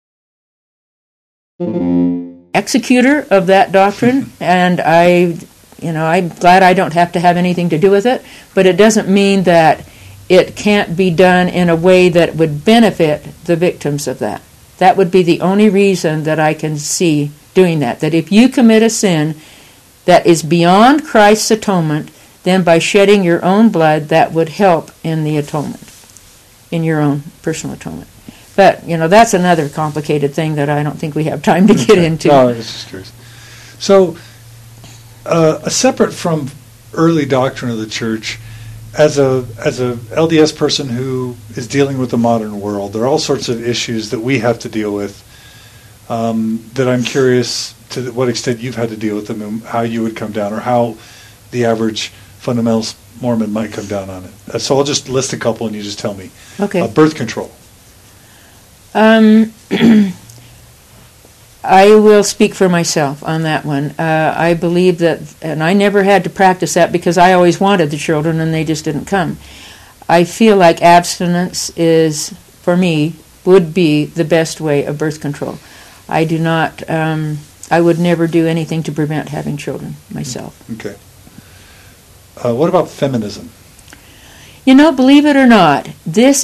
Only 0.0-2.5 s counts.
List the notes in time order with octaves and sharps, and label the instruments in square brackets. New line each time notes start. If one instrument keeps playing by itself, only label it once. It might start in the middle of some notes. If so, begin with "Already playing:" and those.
[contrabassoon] F3
A2
F3
F2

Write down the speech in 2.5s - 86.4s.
executor of that doctrine, and I, you know, I'm glad I don't have to have anything to do with it, but it doesn't mean that it can't be done in a way that would benefit the victims of that. That would be the only reason that I can see doing that. That if you commit a sin that is beyond Christ's atonement, then by shedding your own blood, that would help in the atonement, in your own personal atonement. But, you know, that's another complicated thing that I don't think we have time to get Okay. into. No, I was just curious. So, uh, separate from early doctrine of the church, as a as a LDS person who is dealing with the modern world, there are all sorts of issues that we have to deal with. Um, that I'm curious to what extent you've had to deal with them and how you would come down, or how the average fundamentalist Mormon might come down on it. Uh, So I'll just list a couple, and you just tell me. Okay. Uh, birth control. Um, I will speak for myself on that one. Uh, I believe that, and I never had to practice that because I always wanted the children and they just didn't come. I feel like abstinence is, for me, would be the best way of birth control. I do not, um, I would never do anything to prevent having children myself. Okay. Uh, what about feminism? You know, believe it or not, this